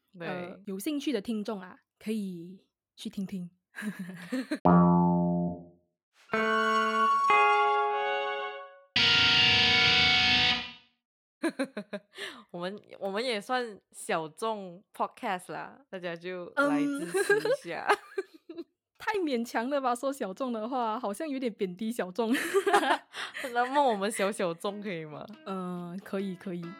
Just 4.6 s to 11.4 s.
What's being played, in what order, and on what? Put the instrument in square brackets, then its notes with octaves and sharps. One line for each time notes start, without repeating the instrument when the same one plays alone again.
[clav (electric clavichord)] F2
[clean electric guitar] A3 [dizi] C#6 [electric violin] F6 F#6
[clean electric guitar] G#4 [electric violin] C#5 F5
[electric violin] C#5 F#5
[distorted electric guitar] B3 A#4